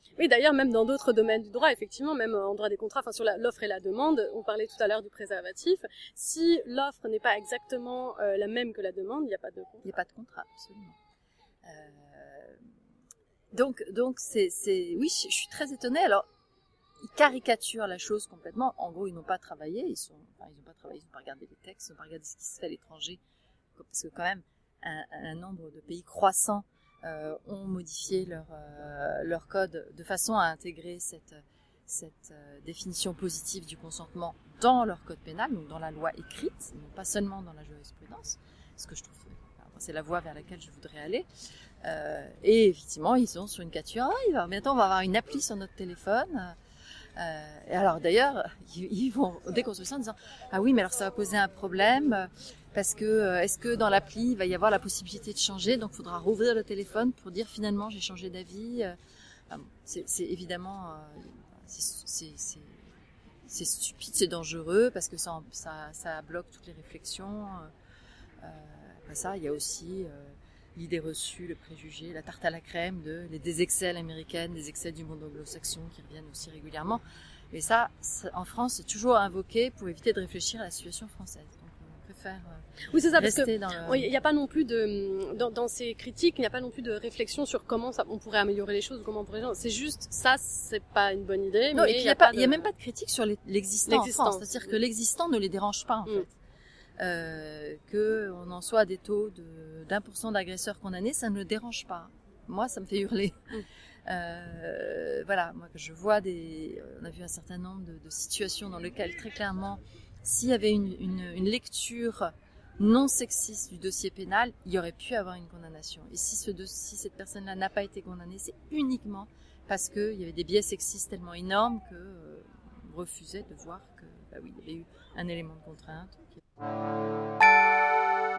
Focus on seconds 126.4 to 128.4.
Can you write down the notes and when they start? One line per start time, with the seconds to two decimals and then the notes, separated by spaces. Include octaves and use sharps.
126.58 A2 D3
127.41 G3 A4 F#5 A5 A6 D7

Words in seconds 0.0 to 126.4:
Oui, d'ailleurs, même dans d'autres domaines du droit, effectivement, même en droit des contrats, enfin sur l'offre et la demande, on parlait tout à l'heure du préservatif. Si l'offre n'est pas exactement euh, la même que la demande, il n'y a pas de contrat. Il n'y a pas de contrat, absolument. Euh... Donc, donc c'est, oui, je, suis très étonnée. Alors, ils caricaturent la chose complètement. En gros, ils n'ont pas travaillé, ils n'ont pas travaillé, ils n'ont pas regardé les textes, ils n'ont pas regardé ce qui se fait à l'étranger, parce que quand même, un, un nombre de pays croissants euh, ont modifié leur, euh, leur code de façon à intégrer cette, cette euh, définition positive du consentement dans leur code pénal, donc dans la loi écrite, non pas seulement dans la jurisprudence, ce que je trouve c'est la voie vers laquelle je voudrais aller. Euh, et effectivement, ils sont sur une cature. Ah, bientôt, on va avoir une appli sur notre téléphone. Euh, et alors d'ailleurs, ils, ils, vont déconstruire ça en disant ah oui, mais alors ça va poser un problème parce que euh, est-ce que dans l'appli il va y avoir la possibilité de changer? Donc il faudra rouvrir le téléphone pour dire finalement j'ai changé d'avis euh, c'est évidemment euh, c'est stupide c'est dangereux parce que ça, ça, ça bloque toutes les réflexions après ça il y a aussi l'idée reçue le préjugé la tarte à la crème de les des excels américaines des excès du monde anglo-saxon qui reviennent aussi régulièrement. Mais ça, en France c'est toujours invoqué pour éviter de réfléchir à la situation française préfère euh, Oui, c'est ça, parce que il n'y a pas non plus de dans, dans ces critiques, il n'y a pas non plus de réflexion sur comment ça, on pourrait améliorer les choses, ou comment on pourrait. C'est juste ça, c'est pas une bonne idée. Non, mais et puis il n'y a, de- même pas de critique sur l'existant. C'est-à-dire que l'existant ne les dérange pas, en Mm. fait. Euh, que on en soit à des taux de d'un pour cent d'agresseurs condamnés, ça ne le dérange pas. Moi, ça me fait hurler. Mm. Euh, voilà, moi, je vois des, on a vu un certain nombre de, de situations dans lesquelles très clairement, s'il y avait une, une, une lecture non sexiste du dossier pénal, il y aurait pu avoir une condamnation. Et si, ce si cette personne-là n'a pas été condamnée, c'est uniquement parce qu'il y avait des biais sexistes tellement énormes que euh, refusait de voir que, bah oui, il y avait eu un élément de contrainte, y